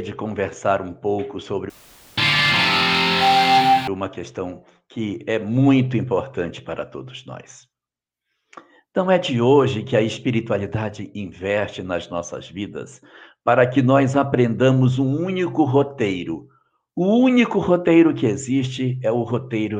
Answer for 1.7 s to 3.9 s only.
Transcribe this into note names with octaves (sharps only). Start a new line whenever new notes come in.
D3 F4
C3 F3
G5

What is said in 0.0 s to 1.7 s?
de conversar um pouco sobre